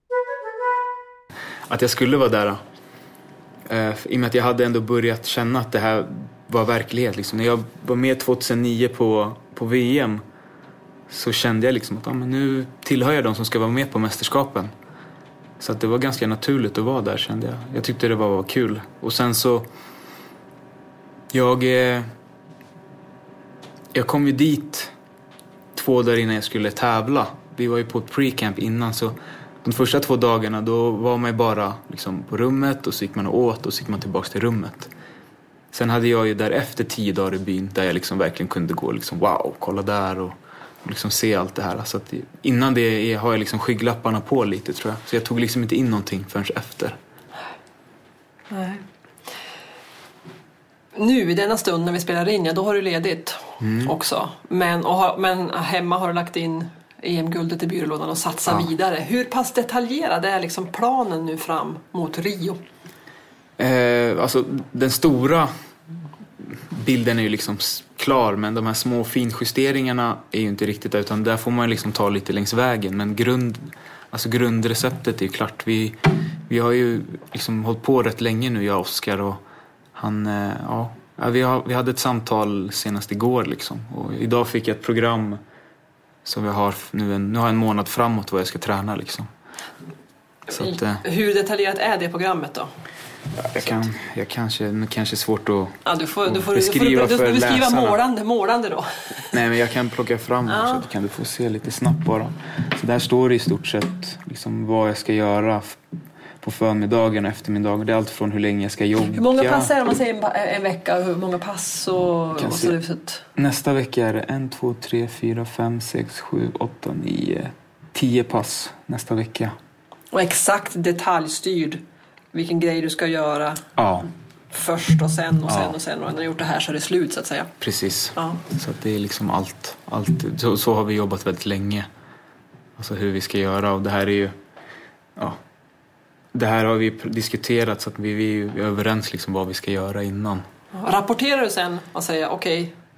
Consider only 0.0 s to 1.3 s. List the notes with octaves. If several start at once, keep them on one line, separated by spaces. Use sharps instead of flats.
B4
C#5
A4
B4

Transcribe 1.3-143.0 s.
Att jag skulle vara där. Eh, I och med att jag hade ändå börjat känna att det här var verklighet. Liksom. När jag var med 2009 på, på VM så kände jag liksom att ja, men nu tillhör jag de som ska vara med på mästerskapen. Så att det var ganska naturligt att vara där kände jag. Jag tyckte det var, var kul. Och sen så... Jag... Eh, jag kom ju dit två dagar innan jag skulle tävla. Vi var ju på ett pre-camp innan så de första två dagarna då var man ju bara liksom på rummet och så gick man och åt och så gick man tillbaks till rummet. Sen hade jag ju därefter tio dagar i byn där jag liksom verkligen kunde gå liksom wow, kolla där och, och liksom se allt det här. Så att innan det har jag liksom skygglapparna på lite tror jag. Så jag tog liksom inte in någonting förrän efter. Nej. Nu i denna stund när vi spelar in, ja då har du ledigt Mm. också. Men, har, men hemma har du lagt in EM-guldet i byrålådan och satsar vidare. Hur pass detaljerad är liksom planen nu fram mot Rio? Eh, alltså den stora bilden är ju liksom klar men de här små finjusteringarna är ju inte riktigt där utan där får man liksom ta lite längs vägen. Men grund, alltså grundreceptet är ju klart. Vi, vi har ju liksom hållit på rätt länge nu jag och Oskar och han, eh, ja, vi, har, vi hade ett samtal senast igår liksom och idag fick jag ett program som jag har nu en, nu har jag en månad framåt vad jag ska träna liksom. Så att, eh, Hur detaljerat är det programmet då? Jag, kan, jag kanske, det kanske är svårt att Ja, du får, du får, Beskriva du får, du för får beskriva målande, målande då. Nej men jag kan plocka fram Ja. också, kan du få se lite snabbt bara. Så där står det i stort sett liksom vad jag ska göra på förmiddagen och eftermiddagen. Det är allt från hur länge jag ska jogga. Hur många pass är det om man säger en, pa- en vecka? Hur många pass och, och så ut? Nästa vecka är det en, två, tre, fyra, fem, sex, sju, åtta, nio, tio pass nästa vecka. Och exakt detaljstyrd vilken grej du ska göra Ja, först och sen och sen Ja. och sen. Och när du har gjort det här så är det slut så att säga. precis. Ja. Så det är liksom allt. allt. Så, så har vi jobbat väldigt länge. Alltså hur vi ska göra och det här är ju... Ja, det här har vi diskuterat så att vi, vi är överens liksom vad vi ska göra innan. Rapporterar du sen och säger okej,